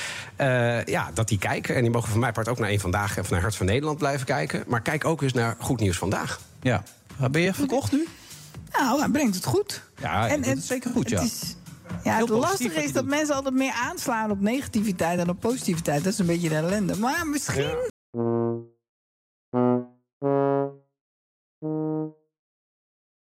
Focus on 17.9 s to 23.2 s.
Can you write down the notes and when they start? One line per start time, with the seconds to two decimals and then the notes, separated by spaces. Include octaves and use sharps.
18.15 A#2
19.53 B2
20.23 C#3
21.62 D#3